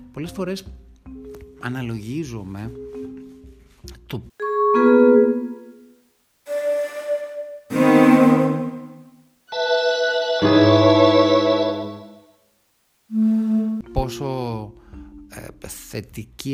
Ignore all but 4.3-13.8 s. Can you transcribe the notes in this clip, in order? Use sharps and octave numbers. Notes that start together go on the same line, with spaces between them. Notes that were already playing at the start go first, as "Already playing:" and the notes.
G#4 C#6
A#3 B3 F4 G#4 B4
D5
D#3 B3 C4
B4 E5 A5 F#6
G#2 E4 G#4 C#5
A3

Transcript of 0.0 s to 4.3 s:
Πολλές φορές αναλογίζομαι το